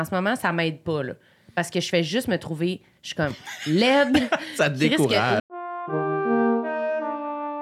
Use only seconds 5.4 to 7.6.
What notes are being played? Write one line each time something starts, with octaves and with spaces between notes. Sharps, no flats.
F4
D#3 G4
A#3
D#4
D4